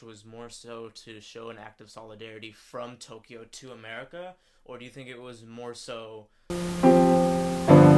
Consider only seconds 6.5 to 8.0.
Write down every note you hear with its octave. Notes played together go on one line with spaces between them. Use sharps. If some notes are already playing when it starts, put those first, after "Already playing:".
Already playing: F3
F3 C4 G4
G2 D3 F3 B3 D4